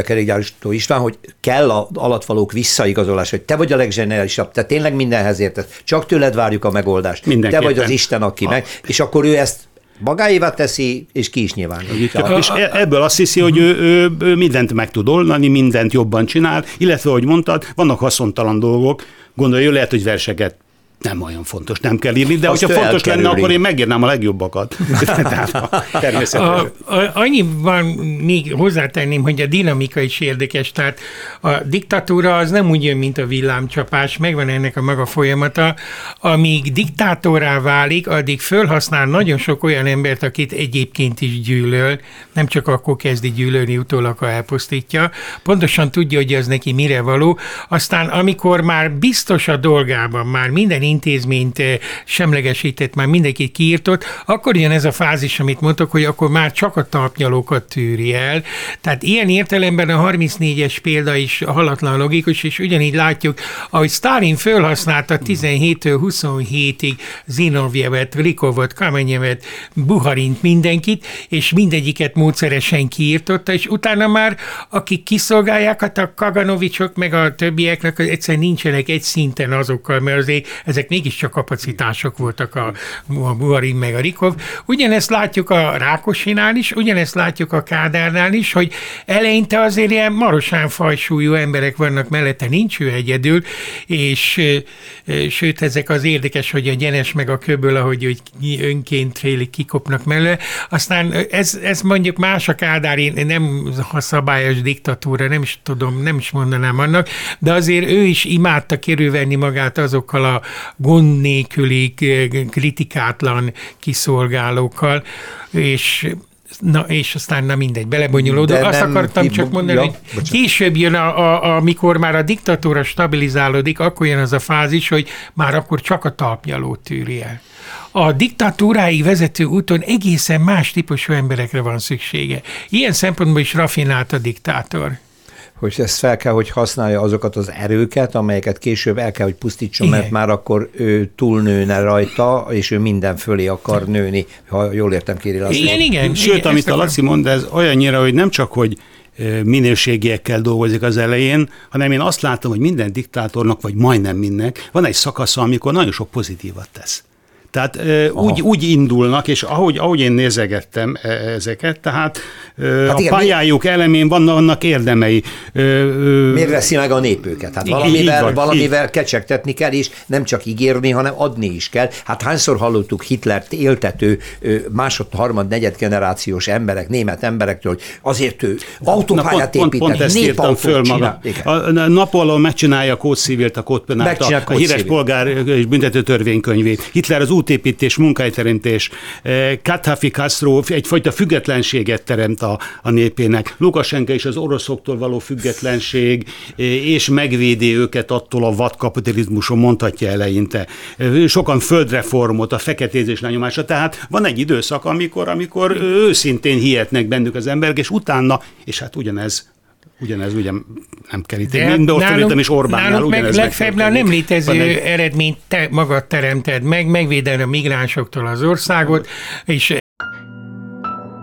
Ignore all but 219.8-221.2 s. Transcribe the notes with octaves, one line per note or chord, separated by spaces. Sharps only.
A#2 G3 B3 F6
E6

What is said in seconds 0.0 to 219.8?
Kerékgyáristó István, hogy kell a alatvalók visszaigazolás, hogy te vagy a legzseniálisabb, te tényleg mindenhez értesz, csak tőled várjuk a megoldást, te vagy az Isten, aki meg, és akkor ő ezt magáévá teszi, és ki is nyilvánítja. És e- ebből azt hiszi, hogy ő, ő, ő mindent meg tud oldani, mindent jobban csinál, illetve, ahogy mondtad, vannak haszontalan dolgok, gondolja, lehet, hogy verseket nem olyan fontos, nem kell írni, de Azt hogyha fontos lenne, akkor én megírnám a legjobbakat. a, a, annyiban még hozzátenném, hogy a dinamika is érdekes, tehát a diktatúra az nem úgy jön, mint a villámcsapás, megvan ennek a maga folyamata, amíg diktátorá válik, addig fölhasznál nagyon sok olyan embert, akit egyébként is gyűlöl, nem csak akkor kezdi gyűlölni utólag, ha elpusztítja, pontosan tudja, hogy az neki mire való, aztán amikor már biztos a dolgában, már minden intézményt semlegesített, már mindenkit kiírtott, akkor jön ez a fázis, amit mondtok, hogy akkor már csak a talpnyalókat tűri el. Tehát ilyen értelemben a 34-es példa is halatlan logikus, és ugyanígy látjuk, ahogy Stalin fölhasználta 17-től 27-ig Zinovjevet, Rikovot, Kamenyevet, Buharint, mindenkit, és mindegyiket módszeresen kiírtotta, és utána már akik kiszolgálják, hát a Kaganovicsok meg a többieknek egyszerűen nincsenek egy szinten azokkal, mert azért ezek mégiscsak kapacitások voltak a, a Buharin meg a Rikov. Ugyanezt látjuk a Rákosinál is, ugyanezt látjuk a Kádárnál is, hogy eleinte azért ilyen marosán fajsúlyú emberek vannak mellette, nincs ő egyedül, és sőt, ezek az érdekes, hogy a gyenes meg a köböl, ahogy hogy önként félig kikopnak mellé. Aztán ez, ez mondjuk más a Kádár, én nem a szabályos diktatúra, nem is tudom, nem is mondanám annak, de azért ő is imádta kerülvenni magát azokkal a gond nélküli, kritikátlan kiszolgálókkal, és Na, és aztán na mindegy, belebonyolódó. Azt akartam ki, csak mondani, ja, hogy bocsánat. később jön, a, a, amikor már a diktatúra stabilizálódik, akkor jön az a fázis, hogy már akkor csak a talpnyalót tűri el. A diktatúráig vezető úton egészen más típusú emberekre van szüksége. Ilyen szempontból is rafinált a diktátor hogy ezt fel kell, hogy használja azokat az erőket, amelyeket később el kell, hogy pusztítson, igen. mert már akkor ő túlnőne rajta, és ő minden fölé akar nőni, ha jól értem, Kéri László. Igen, igen. Sőt, igen, amit a Laci mond, ez olyannyira, hogy nem csak, hogy minőségiekkel dolgozik az elején, hanem én azt látom, hogy minden diktátornak, vagy majdnem mindnek van egy szakasza, amikor nagyon sok pozitívat tesz. Tehát úgy, úgy indulnak, és ahogy, ahogy én nézegettem e, ezeket, tehát hát a igen, pályájuk mi... elemén vannak annak érdemei. Miért veszi meg a nép őket? Hát valamivel, van, valamivel kecsegtetni kell, és nem csak ígérni, hanem adni is kell. Hát hányszor hallottuk Hitlert éltető másod, harmad, negyed generációs emberek, német emberektől, hogy azért ő autópályát pont, pont, pont ezt írtam föl maga. A Napóleon megcsinálja a Kódszívilt, a Kódpenát, a, a híres polgár és büntető törvénykönyvét. Hitler az útépítés, munkahelyteremtés, Kadhafi eh, Castro egyfajta függetlenséget teremt a, a népének. Lukasenka is az oroszoktól való függetlenség, eh, és megvédi őket attól a vadkapitalizmuson, mondhatja eleinte. Eh, sokan földreformot, a feketézés lenyomása. Tehát van egy időszak, amikor, amikor őszintén hihetnek bennük az emberek, és utána, és hát ugyanez Ugyanez ugye nem kell itt, én nálunk, is Orbánnál nálunk meg legfeljebb nem létező egy... eredményt te magad teremted meg, megvéded a migránsoktól az országot, és